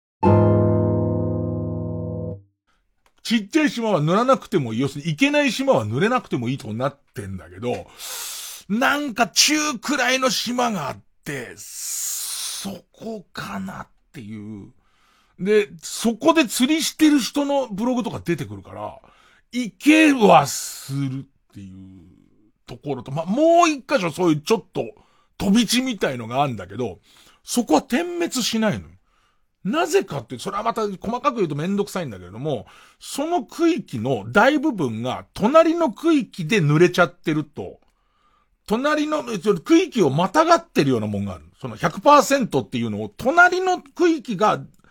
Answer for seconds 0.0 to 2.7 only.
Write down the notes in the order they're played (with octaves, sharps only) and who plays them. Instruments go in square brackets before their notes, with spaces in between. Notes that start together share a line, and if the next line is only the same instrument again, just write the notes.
[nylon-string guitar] E2 G#2 F4 G#5 A5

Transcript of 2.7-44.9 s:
ちっちゃい島は塗らなくてもいい。要するに行けない島は塗れなくてもいいとなってんだけど、なんか中くらいの島があって、そこかなっていう。で、そこで釣りしてる人のブログとか出てくるから、行けはするっていうところと、まあ、もう一箇所そういうちょっと飛び地みたいのがあるんだけど、そこは点滅しないのなぜかって、それはまた細かく言うとめんどくさいんだけれども、その区域の大部分が隣の区域で濡れちゃってると、隣の、区域をまたがってるようなもんがある。その100%っていうのを、隣の区域が、